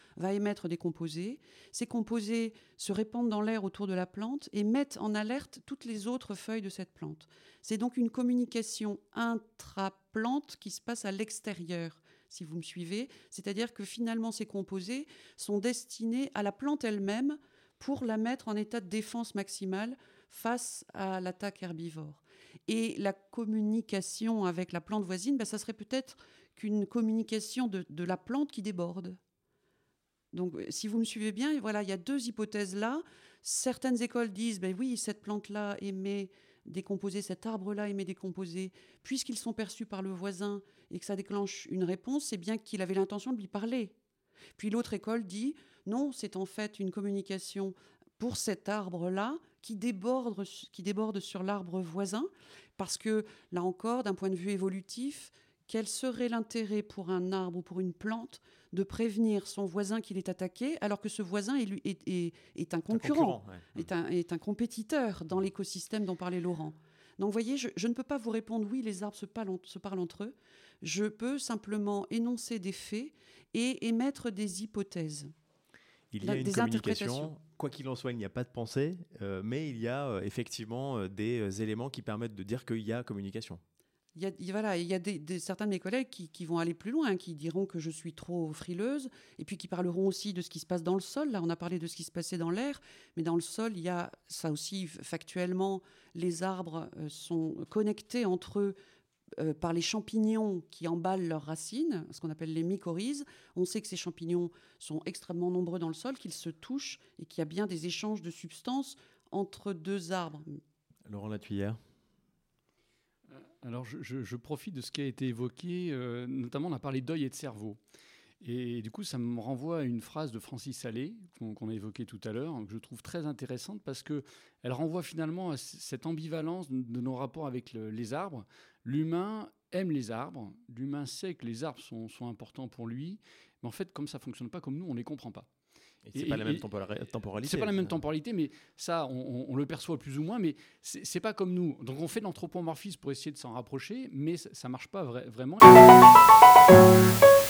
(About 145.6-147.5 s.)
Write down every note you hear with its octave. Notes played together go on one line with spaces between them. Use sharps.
B2 F#3 A5 C#6
E5 A5
F#5 B5
A5 C#6
B5 E6
A5 C#6
F#5 B5
F#5 B5
A2 F#3 C#5
C#5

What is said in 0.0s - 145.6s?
va émettre des composés. Ces composés se répandent dans l'air autour de la plante et mettent en alerte toutes les autres feuilles de cette plante. C'est donc une communication intra-plante qui se passe à l'extérieur, si vous me suivez. C'est-à-dire que finalement, ces composés sont destinés à la plante elle-même pour la mettre en état de défense maximale face à l'attaque herbivore. Et la communication avec la plante voisine, ben, ça serait peut-être qu'une communication de, la plante qui déborde. Donc, si vous me suivez bien, voilà, il y a deux hypothèses là. Certaines écoles disent, ben oui, cette plante-là émet des composés, cet arbre-là émet des composés, puisqu'ils sont perçus par le voisin et que ça déclenche une réponse, c'est bien qu'il avait l'intention de lui parler. Puis l'autre école dit, non, c'est en fait une communication pour cet arbre-là qui déborde, qui déborde sur l'arbre voisin, parce que là encore, d'un point de vue évolutif, quel serait l'intérêt pour un arbre ou pour une plante de prévenir son voisin qu'il est attaqué alors que ce voisin est, est, est, un concurrent, un, est, un, compétiteur dans l'écosystème dont parlait Laurent? Donc vous voyez, je, ne peux pas vous répondre oui, les arbres se parlent, se parlent entre eux. Je peux simplement énoncer des faits et émettre des hypothèses. Il y a une communication, quoi qu'il en soit, il n'y a pas de pensée, euh, mais il y a euh, effectivement euh, des éléments qui permettent de dire qu'il y a communication. Il y a, voilà, il y a certains de mes collègues qui, vont aller plus loin, qui diront que je suis trop frileuse, et puis qui parleront aussi de ce qui se passe dans le sol. Là, on a parlé de ce qui se passait dans l'air, mais dans le sol, il y a ça aussi factuellement. Les arbres sont connectés entre eux euh, par les champignons qui emballent leurs racines, ce qu'on appelle les mycorhizes. On sait que ces champignons sont extrêmement nombreux dans le sol, qu'ils se touchent et qu'il y a bien des échanges de substances entre deux arbres. Laurent Latuyère euh, alors, je, profite de ce qui a été évoqué, euh, notamment on a parlé d'œil et de cerveau. Et du coup, ça me renvoie à une phrase de Francis Allais, qu'on a évoquée tout à l'heure, que je trouve très intéressante parce qu'elle renvoie finalement à cette ambivalence de nos rapports avec les arbres. L'humain aime les arbres, l'humain sait que les arbres sont, importants pour lui, mais en fait, comme ça ne fonctionne pas comme nous, on ne les comprend pas. Et c'est pas la même temporalité. C'est pas la même temporalité, mais ça, on, le perçoit plus ou moins, mais c'est pas comme nous. Donc on fait de l'anthropomorphisme pour essayer de s'en rapprocher, mais ça, marche pas vraiment